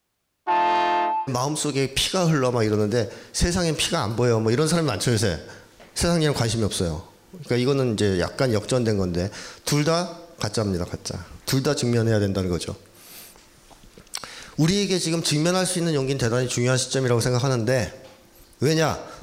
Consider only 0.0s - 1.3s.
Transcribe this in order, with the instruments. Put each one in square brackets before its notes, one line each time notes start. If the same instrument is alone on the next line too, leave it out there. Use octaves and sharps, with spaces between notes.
[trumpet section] A3 D#4 F4 [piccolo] A5